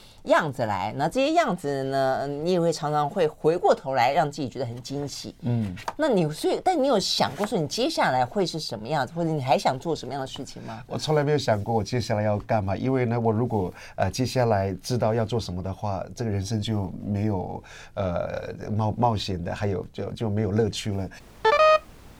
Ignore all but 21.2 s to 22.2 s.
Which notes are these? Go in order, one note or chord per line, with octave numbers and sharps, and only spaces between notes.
A4
D5
D#5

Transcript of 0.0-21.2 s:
样子来，那这些样子呢，你也会常常会回过头来让自己觉得很惊喜。嗯，那你所以，但你有想过说你接下来会是什么样子，或者你还想做什么样的事情吗？我从来没有想过我接下来要干嘛，因为呢，我如果呃接下来知道要做什么的话，这个人生就没有呃冒冒险的，还有就就没有乐趣了。